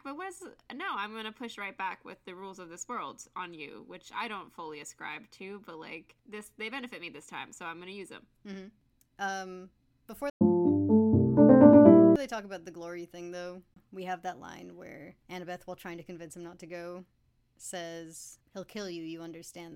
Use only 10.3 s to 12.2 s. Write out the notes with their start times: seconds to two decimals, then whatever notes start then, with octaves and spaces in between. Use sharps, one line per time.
10.41 F3
10.65 G2
10.89 A3
11.12 C2
11.37 A3 D4
11.49 C4
11.61 A#2 D4
11.73 D4
11.85 G3 E4